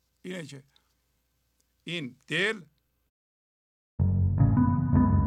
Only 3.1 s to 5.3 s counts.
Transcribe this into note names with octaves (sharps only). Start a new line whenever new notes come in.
F#1
A1 C#3
B3
F#1 C#2 C3 B3